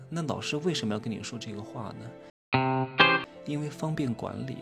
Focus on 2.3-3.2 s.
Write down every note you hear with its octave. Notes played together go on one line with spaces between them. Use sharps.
C3
E3 C#4 G4 G#4 C5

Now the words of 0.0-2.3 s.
那老师为什么要跟你说这个话呢？